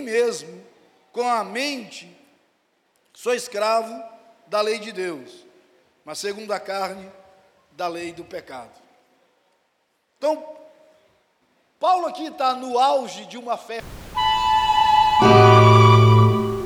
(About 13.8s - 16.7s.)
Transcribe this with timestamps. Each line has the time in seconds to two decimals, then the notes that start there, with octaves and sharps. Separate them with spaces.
14.16 A5 B5
15.22 A2 F#4 G4 D#5 D6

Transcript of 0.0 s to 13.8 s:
mesmo, com a mente, sou escravo da lei de Deus, mas segundo a carne, da lei do pecado. Então, Paulo aqui está no auge de uma fé